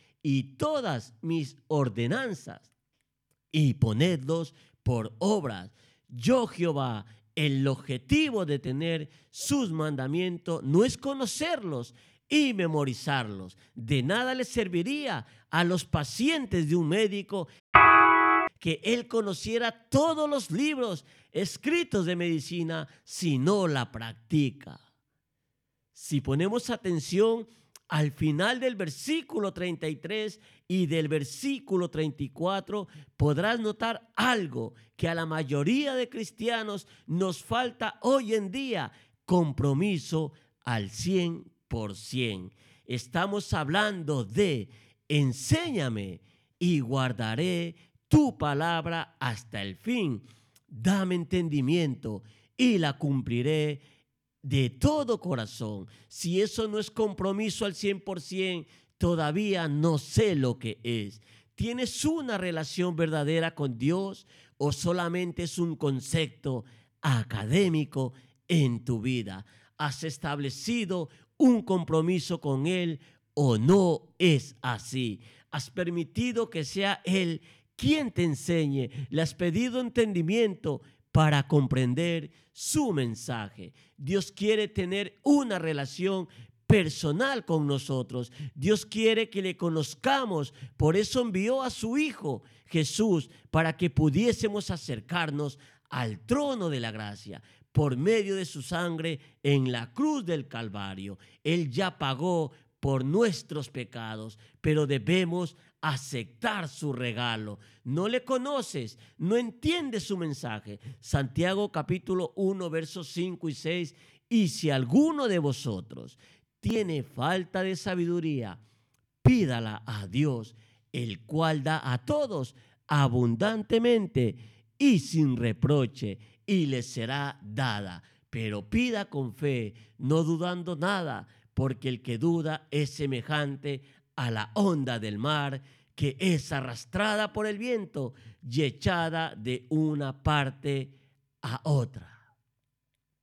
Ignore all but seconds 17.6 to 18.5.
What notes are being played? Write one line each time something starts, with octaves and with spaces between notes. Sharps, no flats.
E4 F#4 G#4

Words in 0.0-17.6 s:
y todas mis ordenanzas y ponedlos por obras. Yo Jehová, el objetivo de tener sus mandamientos no es conocerlos y memorizarlos. De nada le serviría a los pacientes de un médico